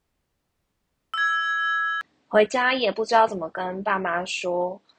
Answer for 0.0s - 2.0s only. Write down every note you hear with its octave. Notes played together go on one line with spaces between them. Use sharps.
E6 G#6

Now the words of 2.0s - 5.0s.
回家也不知道怎么跟爸妈说，